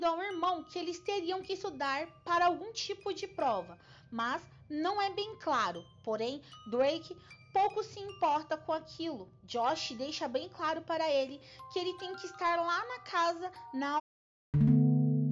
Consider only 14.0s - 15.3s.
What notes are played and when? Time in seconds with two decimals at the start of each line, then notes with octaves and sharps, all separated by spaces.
14.54 D3
14.61 A3
14.67 B3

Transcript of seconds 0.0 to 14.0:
ao irmão que eles teriam que estudar para algum tipo de prova, mas não é bem claro. Porém, Drake pouco se importa com aquilo. Josh deixa bem claro para ele que ele tem que estar lá na casa na